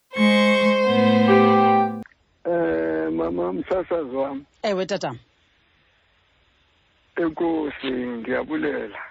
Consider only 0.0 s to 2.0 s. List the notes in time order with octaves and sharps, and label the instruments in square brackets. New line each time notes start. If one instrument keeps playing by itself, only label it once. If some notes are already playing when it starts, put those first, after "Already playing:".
[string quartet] G#3 C#6 [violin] C5
[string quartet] A2 B3
[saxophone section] G4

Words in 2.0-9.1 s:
Eh mama msasazi wami. Ewe tatam enkosi ngiyabulela.